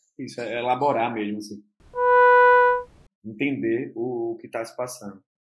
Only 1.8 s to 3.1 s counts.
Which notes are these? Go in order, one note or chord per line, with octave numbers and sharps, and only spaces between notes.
B4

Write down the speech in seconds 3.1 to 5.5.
entender o, o que está se passando.